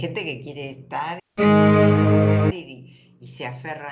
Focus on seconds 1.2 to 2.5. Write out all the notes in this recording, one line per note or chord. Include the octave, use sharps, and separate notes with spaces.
G#2 D#3 G#3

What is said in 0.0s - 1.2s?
gente que quiere estar